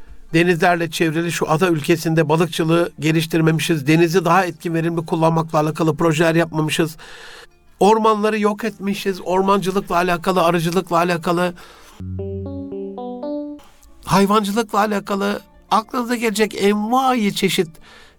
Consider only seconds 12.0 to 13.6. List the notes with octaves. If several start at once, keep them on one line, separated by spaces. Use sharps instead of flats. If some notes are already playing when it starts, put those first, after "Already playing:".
Already playing: F#2
G3
C#4
G3
B3
D4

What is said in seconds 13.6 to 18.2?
hayvancılıkla alakalı aklınıza gelecek envai çeşit